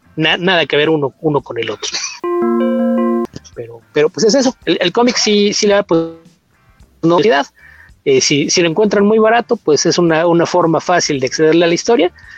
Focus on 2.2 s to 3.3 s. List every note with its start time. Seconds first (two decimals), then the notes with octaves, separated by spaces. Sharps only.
2.24 F4
2.42 A#3
2.60 C5
2.79 A#3
2.98 F4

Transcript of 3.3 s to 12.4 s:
Pero, pero pues es eso, el, cómic sí, sí le da pues novedad. Eh, si, si, lo encuentran muy barato, pues es una, una forma fácil de accederle a la historia,